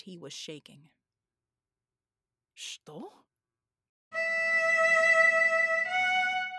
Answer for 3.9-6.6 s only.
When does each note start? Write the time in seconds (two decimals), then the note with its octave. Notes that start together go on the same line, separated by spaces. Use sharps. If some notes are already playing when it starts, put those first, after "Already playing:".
4.14 E5
5.88 F#5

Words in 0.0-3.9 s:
he was shaking. Что?